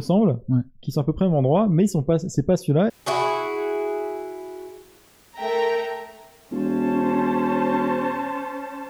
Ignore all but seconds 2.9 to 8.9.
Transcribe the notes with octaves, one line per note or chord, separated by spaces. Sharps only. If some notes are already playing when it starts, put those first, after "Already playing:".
E4 F#4 G#4
A3 A4 A#4 E5 G5 A#5
E1 C#4 C5 A5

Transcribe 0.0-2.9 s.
ressemblent, Ouais. qui sont à peu près au même endroit, mais ils sont pas, c'est pas celui-là.